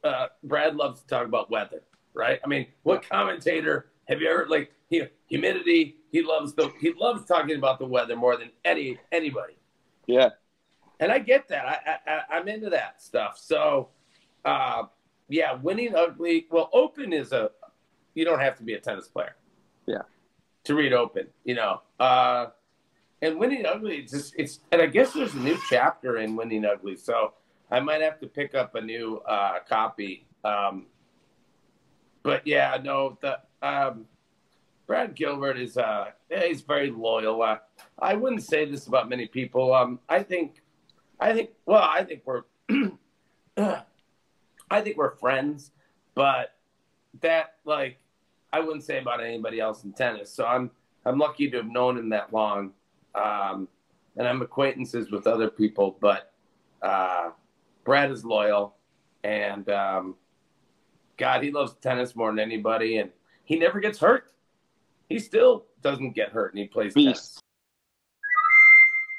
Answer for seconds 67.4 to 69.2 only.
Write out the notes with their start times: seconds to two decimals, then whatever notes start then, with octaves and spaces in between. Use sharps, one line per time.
68.23 G#6
68.29 B6
68.36 D#6
68.42 E6
68.48 C7